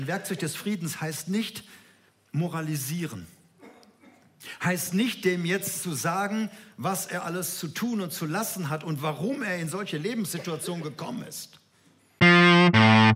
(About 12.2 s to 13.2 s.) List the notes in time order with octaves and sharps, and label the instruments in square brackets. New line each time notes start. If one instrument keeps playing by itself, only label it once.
[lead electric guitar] F3
A2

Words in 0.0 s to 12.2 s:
Ein Werkzeug des Friedens heißt nicht moralisieren. Heißt nicht dem jetzt zu sagen, was er alles zu tun und zu lassen hat und warum er in solche Lebenssituationen gekommen ist.